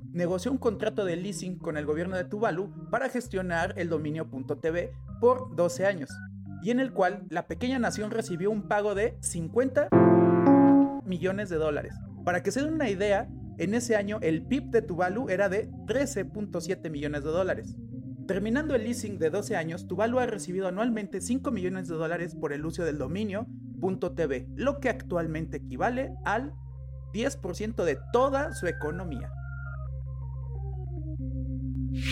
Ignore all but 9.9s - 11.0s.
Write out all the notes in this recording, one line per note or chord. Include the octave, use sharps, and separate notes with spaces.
A2 C3 F3
C#4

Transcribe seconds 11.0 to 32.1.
millones de dólares. Para que se den una idea, en ese año el PIB de Tuvalu era de 13.7 millones de dólares. Terminando el leasing de 12 años, Tuvalu ha recibido anualmente 5 millones de dólares por el uso del dominio .tv, lo que actualmente equivale al 10% de toda su economía.